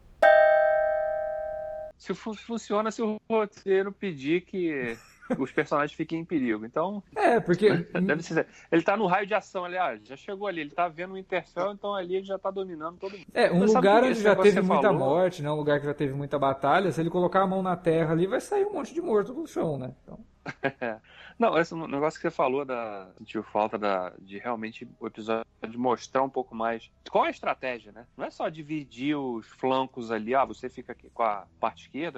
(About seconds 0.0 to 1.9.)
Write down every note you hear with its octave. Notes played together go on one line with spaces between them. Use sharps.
D#5 E5 G5 G6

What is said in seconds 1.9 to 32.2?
Se fu- funciona se o roteiro pedir que os personagens fiquem em perigo. Então, É, porque... deve ser. Ele tá no raio de ação, aliás, já chegou ali, ele tá vendo o Interfell, então ali ele já tá dominando todo mundo. É, um Mas lugar onde já teve muita falou- morte, né? Um lugar que já teve muita batalha, se ele colocar a mão na terra ali, vai sair um monte de morto do chão, né? Então, Não, esse negócio que você falou da. Sentiu falta da, de realmente o episódio de mostrar um pouco mais. Qual é a estratégia, né? Não é só dividir os flancos ali, ah, você fica aqui com a parte esquerda,